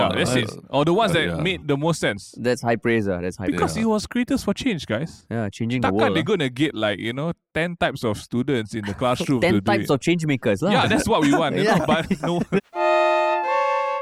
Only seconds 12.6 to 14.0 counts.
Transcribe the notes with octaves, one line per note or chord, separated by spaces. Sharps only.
F4 D#5 A5
C5 C#5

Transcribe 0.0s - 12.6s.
yeah, oh, that's uh, it. Or the ones uh, that yeah. made the most sense. That's high praise, uh, that's high Because praise. it was creators for change, guys. Yeah, changing the Takkan world. they're ah. gonna get like, you know, 10 types of students in the classroom to Ten do types it. of change makers, lah. Yeah, that's what we want. you know, Yeah. But no,